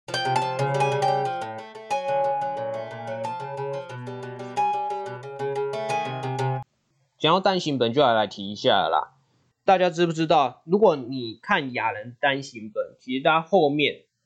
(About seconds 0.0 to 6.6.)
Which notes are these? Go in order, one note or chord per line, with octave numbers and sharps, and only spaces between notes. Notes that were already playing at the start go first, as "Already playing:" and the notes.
F3
G5
C3
A5
F3
C#3
G3
G#5
C#3
G5
G3
F3
A2
A3
A3
F#3 G#5
D3
D3
F#3
A#2
A3
A#2
F#3
F3 A5
C#3
C#3
F3
B2
G3
B2
G3
G3 G#5
G3
G3
B2
C#3
C#3
C#3
A3
D#3 G#5
C3
C3
C3